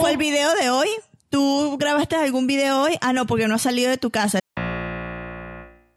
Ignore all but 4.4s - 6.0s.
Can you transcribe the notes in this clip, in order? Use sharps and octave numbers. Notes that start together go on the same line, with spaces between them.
A#1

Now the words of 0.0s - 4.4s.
fue el video de hoy? ¿Tú grabaste algún video hoy? Ah, no, porque no has salido de tu casa.